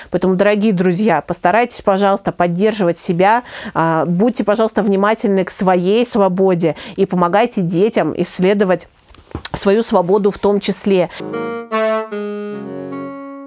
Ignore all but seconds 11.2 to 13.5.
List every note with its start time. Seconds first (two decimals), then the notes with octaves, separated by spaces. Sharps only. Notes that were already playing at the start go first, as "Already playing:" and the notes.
Already playing: G#2 D#3 F#3
11.32 A#3
11.72 A3
12.11 G#3
12.52 F#2 C#3 F#3
12.91 C#4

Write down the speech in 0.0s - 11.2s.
Поэтому, дорогие друзья, постарайтесь, пожалуйста, поддерживать себя, э, будьте, пожалуйста, внимательны к своей свободе и помогайте детям исследовать свою свободу в том числе.